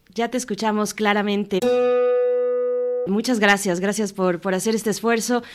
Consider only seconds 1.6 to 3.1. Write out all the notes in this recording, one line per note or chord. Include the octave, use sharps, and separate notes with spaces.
B3